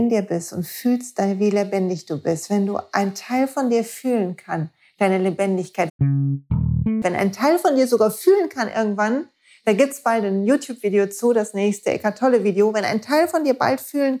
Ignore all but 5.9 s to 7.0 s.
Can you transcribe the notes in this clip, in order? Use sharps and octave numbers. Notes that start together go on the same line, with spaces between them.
C#3
D#1
A3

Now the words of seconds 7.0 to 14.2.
wenn ein Teil von dir sogar fühlen kann irgendwann, da gibt's bald ein YouTube-Video zu, das nächste Eckart Tolle Video, wenn ein Teil von dir bald fühlen